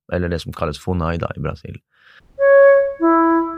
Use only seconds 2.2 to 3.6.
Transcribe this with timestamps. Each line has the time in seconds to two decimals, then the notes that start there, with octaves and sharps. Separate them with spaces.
2.39 C#5
3.00 E4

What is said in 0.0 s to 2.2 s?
Eller det som kalles FONAI da, i Brasil.